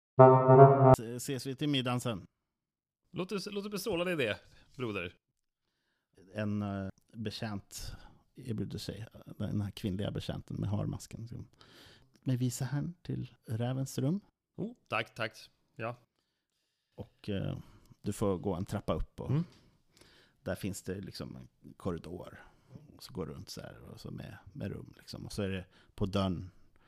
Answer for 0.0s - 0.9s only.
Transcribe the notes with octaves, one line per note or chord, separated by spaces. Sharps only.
C3
C3
C#3
C3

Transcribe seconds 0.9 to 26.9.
ses vi till middagen sen. Låt oss, låt oss bestråla dig det, broder. En uh, betjänt erbjuder sig, den här kvinnliga betjänten med harmasken. Med visa herrn till rävens rum. Oh, tack, tack. Ja. Och eh, du får gå en trappa upp och Mm. där finns det liksom en korridor. Och så går runt så här och så med, med rum liksom. Och så är det på dörren